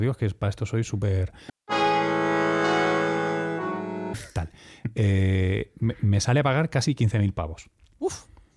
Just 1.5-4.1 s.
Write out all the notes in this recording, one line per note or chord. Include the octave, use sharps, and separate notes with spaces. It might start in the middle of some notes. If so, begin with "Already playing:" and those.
A2 E3 G#3 C#4 G#4
F#4
G#2 F#3 A3 F#4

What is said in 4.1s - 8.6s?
tal. Eh, me, me sale a pagar casi 15.000 pavos, Uf,